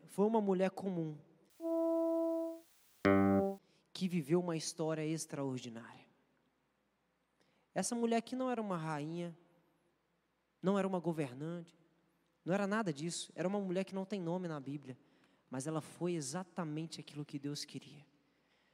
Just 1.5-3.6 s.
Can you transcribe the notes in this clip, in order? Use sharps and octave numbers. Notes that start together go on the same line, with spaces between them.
E4
G2 G3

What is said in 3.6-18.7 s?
que viveu uma história extraordinária. Essa mulher que não era uma rainha, não era uma governante, não era nada disso, era uma mulher que não tem nome na Bíblia, mas ela foi exatamente aquilo que Deus queria.